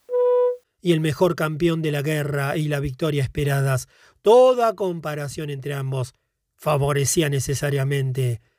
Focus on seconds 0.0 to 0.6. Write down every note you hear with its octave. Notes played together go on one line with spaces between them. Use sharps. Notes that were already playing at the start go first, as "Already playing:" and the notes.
B4